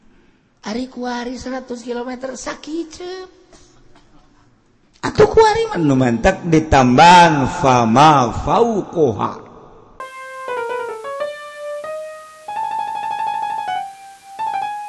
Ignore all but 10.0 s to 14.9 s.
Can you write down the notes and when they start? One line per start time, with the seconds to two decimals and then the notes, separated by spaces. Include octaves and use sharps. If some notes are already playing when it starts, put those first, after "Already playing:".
Already playing: C5
10.48 B4
10.57 A#4
10.69 B4
10.79 A#4
10.89 A4
11.04 C#5
11.20 D5
11.84 D#5
12.48 G#5
12.56 A5
12.63 G#5
12.71 A5
12.79 G#5
12.87 A5
12.95 G#5
13.03 A5
13.11 G#5
13.19 A5
13.27 G#5
13.34 A5
13.42 G#5
13.50 A5
13.58 G#5
13.68 F#5
13.75 G5
14.39 A5
14.47 G#5
14.54 G5
14.62 G#5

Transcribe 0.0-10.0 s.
Ari kuari 100 km sakiceup. atau kuari menumantak ditambang fama faukoha